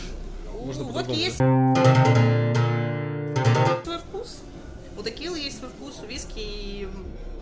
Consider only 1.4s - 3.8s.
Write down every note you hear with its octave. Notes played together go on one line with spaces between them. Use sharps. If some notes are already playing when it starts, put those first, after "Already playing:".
Already playing: C3
D3 F3
C3 D#3
C3 D#3
A#2 D3
A#2 D3
A#2 D3
C3
A#2 D3
C3 D#3
D3 F3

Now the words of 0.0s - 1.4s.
у Можно водки по-другому, есть да?